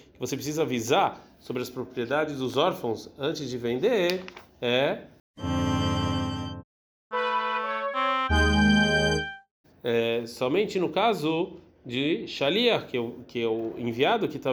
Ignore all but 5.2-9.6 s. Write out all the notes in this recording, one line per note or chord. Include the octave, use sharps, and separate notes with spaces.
F2 G#2 D3 C4 A5 G6
A3 B4
C#5
C4
D#2 G#3 G5 G6